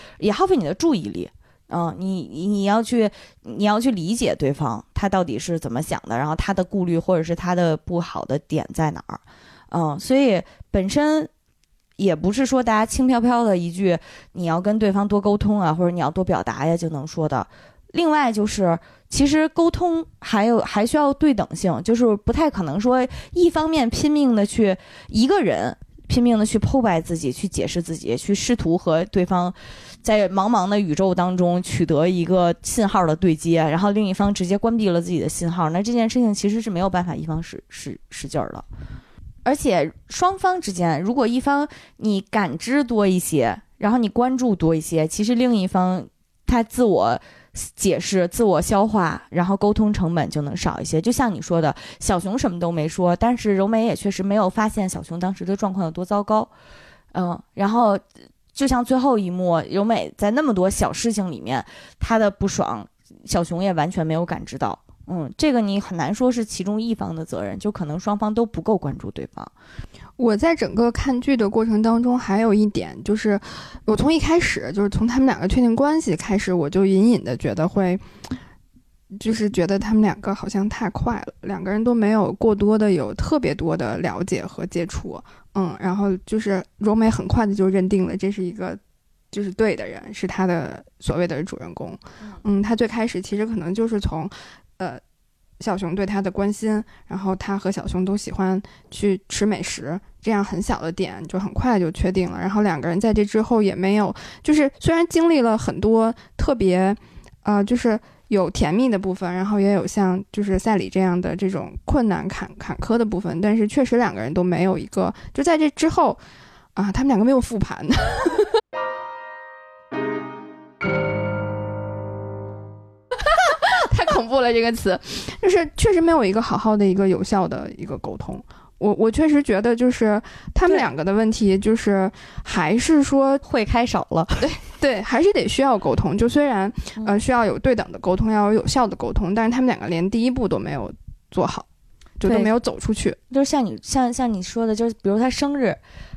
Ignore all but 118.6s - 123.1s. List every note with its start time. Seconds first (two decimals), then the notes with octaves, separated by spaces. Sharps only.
118.73 C5 D#5 A#5 B5 D6 F6
119.92 C3 G#3 D#4 D#5
120.81 G#1 G3 F6 C#7